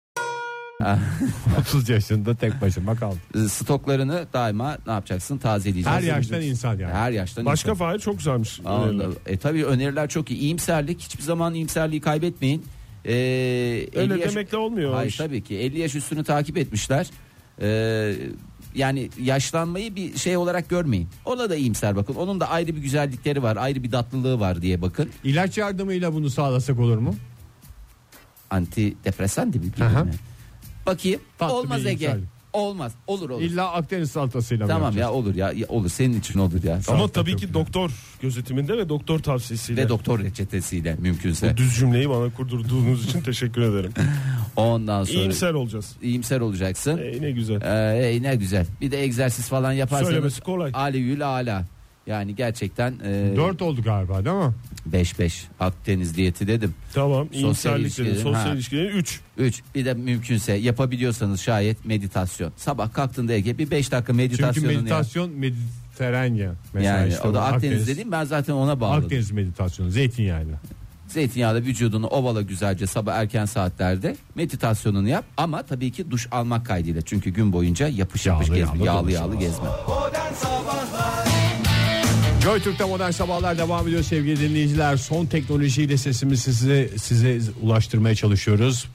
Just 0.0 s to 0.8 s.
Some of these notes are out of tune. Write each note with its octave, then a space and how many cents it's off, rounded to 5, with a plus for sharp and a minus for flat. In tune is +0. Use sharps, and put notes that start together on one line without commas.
A#4 +40